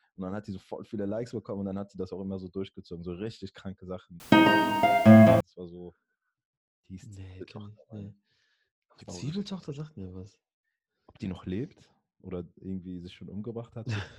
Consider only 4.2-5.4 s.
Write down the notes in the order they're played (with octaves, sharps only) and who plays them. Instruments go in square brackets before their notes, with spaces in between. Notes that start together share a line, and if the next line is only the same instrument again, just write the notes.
[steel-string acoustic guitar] D#4
A#5
F5
A2
F2